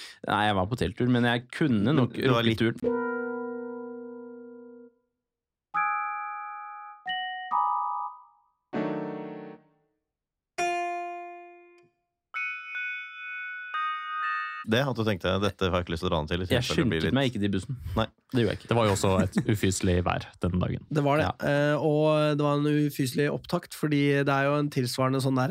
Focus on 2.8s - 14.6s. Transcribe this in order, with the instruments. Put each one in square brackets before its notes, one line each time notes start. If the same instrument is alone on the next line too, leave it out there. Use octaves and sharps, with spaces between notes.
[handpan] B3 A#4 B4
[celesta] G#5 D#6 E6 F#6 G#6 D7
F#5 A#6 F#7
G#5 A#5 B5 D6 D#6
[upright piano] D#3 F#3 A3 D4 D#4 F#4
[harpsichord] F4
[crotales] E6 F#6 C#7 D#7
F#6
D#6 G6 A#6
F6 A6 A#6 E7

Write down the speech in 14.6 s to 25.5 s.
det at du tenkte dette har jeg ikke lyst til å dra den til. Jeg tilfelle det blir skyndte litt- meg ikke til bussen. Nei. Det gjorde jeg ikke. Det var jo også et ufyselig vær den dagen. Det var det. Ja. uh, og det var en ufyselig opptakt, fordi det er jo en tilsvarende sånn der